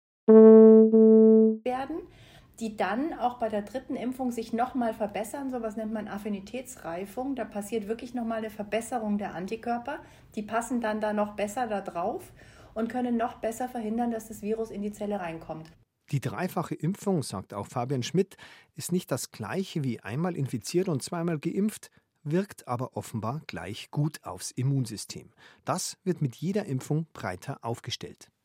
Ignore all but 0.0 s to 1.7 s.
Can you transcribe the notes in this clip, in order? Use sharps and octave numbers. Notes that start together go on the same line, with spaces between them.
A3
A3